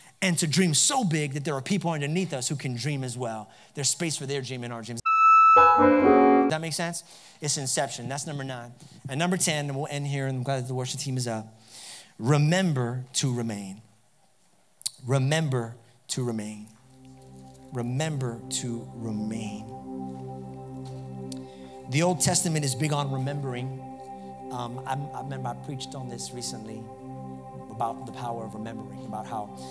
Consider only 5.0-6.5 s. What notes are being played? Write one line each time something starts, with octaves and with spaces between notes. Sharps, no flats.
E6
B4 G#5
A#3 D4 B4 C5
C#4 F#4 G#4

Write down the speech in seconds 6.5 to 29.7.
Does that make sense? It's inception. That's number nine. And number 10, and we'll end here, and I'm glad that the worship team is up. Remember to remain. Remember to remain. Remember to remain. The Old Testament is big on remembering. Um, I, I remember I preached on this recently about the power of remembering, about how